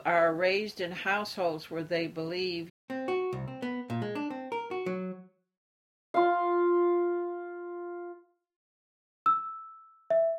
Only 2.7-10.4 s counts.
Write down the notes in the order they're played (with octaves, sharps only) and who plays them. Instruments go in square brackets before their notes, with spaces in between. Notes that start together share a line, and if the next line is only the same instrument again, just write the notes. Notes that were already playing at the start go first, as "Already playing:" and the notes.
[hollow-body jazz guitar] C4
F#4
C2
C4
B3
A#2
G#3
D4
C4
A#4
F#4
F#3
[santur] F4 F5
[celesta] E6
E5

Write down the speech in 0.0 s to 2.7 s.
are raised in households where they believe,